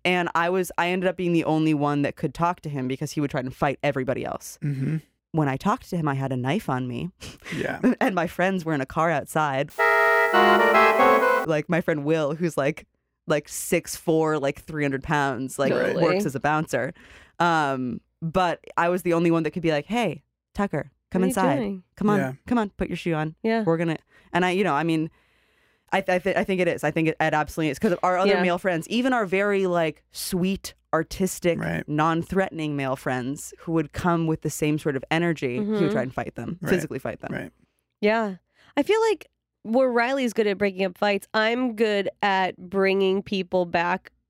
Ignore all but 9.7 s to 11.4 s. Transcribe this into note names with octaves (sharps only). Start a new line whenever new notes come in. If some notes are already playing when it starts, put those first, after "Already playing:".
G#4 A#4 E5
G#3 F4 F#4 A#4 E6 F#6
A3 A#4 D5
A3 G4 E5 G#5 C6 E6
A3 B3 C4 C5 C#5 C#6
B4 C5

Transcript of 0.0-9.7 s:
And I was, I ended up being the only one that could talk to him because he would try and fight everybody else. hmm When I talked to him, I had a knife on me Yeah. and my friends were in a car outside.